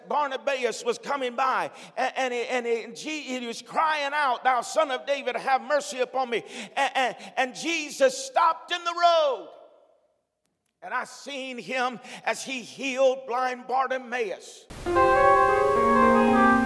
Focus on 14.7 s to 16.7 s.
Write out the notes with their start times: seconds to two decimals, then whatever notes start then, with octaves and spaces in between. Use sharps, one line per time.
14.86 F4
14.96 G4 C5
15.15 C#5
15.22 G4
15.35 C5
15.49 G#4
15.55 C#5
15.75 A#3 C#5
15.95 C5
16.02 A#3
16.15 G#4
16.28 C4
16.35 G4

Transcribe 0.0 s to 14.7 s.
Barnabas was coming by. And, and, he, and he, he, was crying out, Thou son of David, have mercy upon me. And, and, and Jesus stopped in the road. And I seen him as he healed blind Bartimaeus.